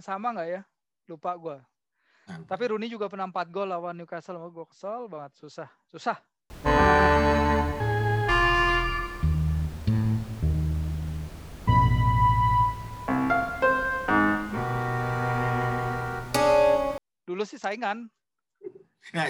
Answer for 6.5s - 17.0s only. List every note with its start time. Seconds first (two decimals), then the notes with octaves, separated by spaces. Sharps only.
6.66 A1 B2 D3 C4
6.78 D#2 F#3 G4 D5
7.15 A3
7.80 A2 G#4
8.28 E1 F4 D6
9.23 D#2
9.87 A2
10.42 D#2
11.67 A1 F2 B2 B5
13.08 C2
13.30 F5
13.62 C5
14.08 G#2
14.53 B2 F#4 G4 A#4
16.34 C#4 D4 G#4 C#5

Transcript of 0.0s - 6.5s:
sama nggak ya? Lupa gua. Nah, Tapi Rooney juga pernah 4 gol lawan Newcastle. Oh, gue kesel banget. Susah. Susah.